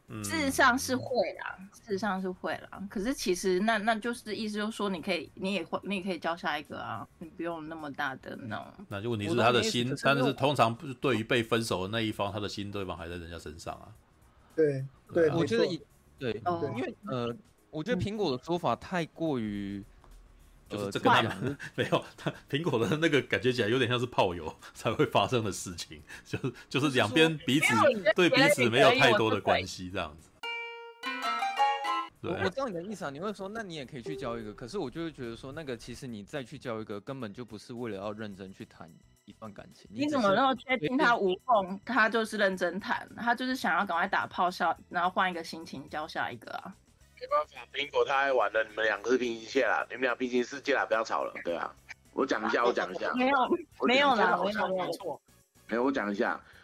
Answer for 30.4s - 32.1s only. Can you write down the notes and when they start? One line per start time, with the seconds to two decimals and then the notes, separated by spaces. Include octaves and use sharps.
30.43 A#4
31.03 C4 B4
31.22 A#3 F5 E6 G6
31.39 G5 D#6
31.57 A#4 C#5 G#5
31.84 E4 G#4 B5 C6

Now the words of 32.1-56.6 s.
对，我知道你的意思啊，你会说那你也可以去交一个，可是我就会觉得说那个其实你再去交一个根本就不是为了要认真去谈一段感情。你怎么那么确定他无缝？他就是认真谈，他就是想要赶快打炮下，然后换一个心情交下一个啊。没办法，苹果太爱玩了，你们两个是平行线啦，你们俩平行世界啦，不要吵了。对啊，我讲一下，我讲一下，没有，没有啦，没有，没有错。没有，我讲一下，